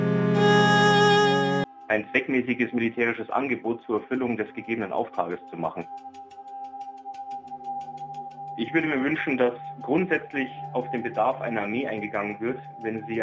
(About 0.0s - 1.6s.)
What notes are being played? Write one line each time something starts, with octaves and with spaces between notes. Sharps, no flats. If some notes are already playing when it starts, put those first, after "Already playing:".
Already playing: C3 F3 G#3
G#4
C#3 F#3